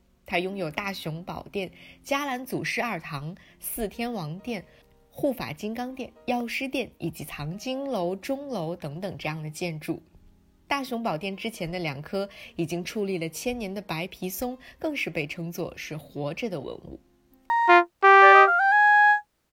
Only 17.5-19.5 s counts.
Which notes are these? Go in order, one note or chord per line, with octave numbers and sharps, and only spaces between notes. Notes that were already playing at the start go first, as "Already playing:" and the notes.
Already playing: A#5
F4
G4
D5
D#5
F5
G5
G#5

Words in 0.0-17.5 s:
它拥有大雄宝殿、迦兰祖师二堂、四天王殿、护法金刚殿、药师殿以及藏经楼、钟楼等等这样的建筑。大雄宝殿之前的两棵已经矗立了千年的白皮松，更是被称作是活着的文物。